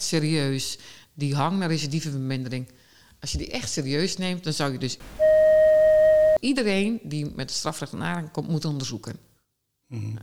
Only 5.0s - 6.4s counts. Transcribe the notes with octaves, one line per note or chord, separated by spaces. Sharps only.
D#5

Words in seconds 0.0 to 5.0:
serieus die hang naar recidivevermindering als je die echt serieus neemt, dan zou je dus